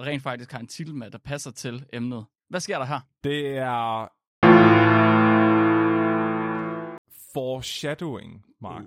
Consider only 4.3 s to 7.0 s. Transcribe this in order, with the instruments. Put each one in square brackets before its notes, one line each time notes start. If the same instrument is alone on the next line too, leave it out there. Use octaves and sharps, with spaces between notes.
[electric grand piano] A2 E3 A3 F4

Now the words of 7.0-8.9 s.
foreshadowing, Mark.